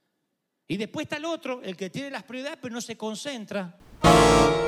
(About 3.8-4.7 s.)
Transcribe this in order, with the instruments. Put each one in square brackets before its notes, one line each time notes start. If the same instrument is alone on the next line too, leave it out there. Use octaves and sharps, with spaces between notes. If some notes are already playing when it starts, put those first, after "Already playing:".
[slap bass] A1 E3 [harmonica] D3 E5 [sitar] C#4 F4 [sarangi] A#4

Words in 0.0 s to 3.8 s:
Y después está el otro, el que tiene las prioridades, pero no se concentra.